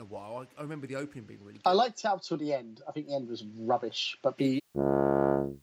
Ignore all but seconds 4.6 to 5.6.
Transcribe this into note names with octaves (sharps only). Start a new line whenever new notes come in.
C#2